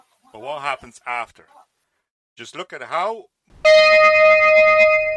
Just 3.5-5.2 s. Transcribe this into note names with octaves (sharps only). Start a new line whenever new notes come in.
D#5 C7 D#7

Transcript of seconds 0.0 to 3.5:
But what happens after? Just look at how